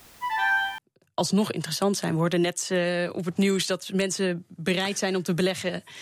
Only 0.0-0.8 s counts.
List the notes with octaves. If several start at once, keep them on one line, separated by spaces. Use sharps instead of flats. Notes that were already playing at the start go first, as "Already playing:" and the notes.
B5
A5
G5